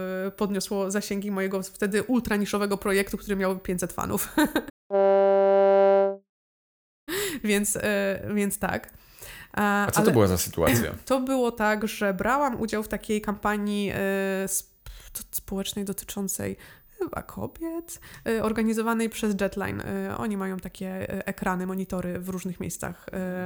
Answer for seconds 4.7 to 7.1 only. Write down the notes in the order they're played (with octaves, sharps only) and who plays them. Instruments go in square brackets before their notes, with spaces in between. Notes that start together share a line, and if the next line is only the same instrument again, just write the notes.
[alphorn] G3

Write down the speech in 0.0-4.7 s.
e, podniosło zasięgi mojego wtedy ultraniszowego projektu, który miał 500 fanów.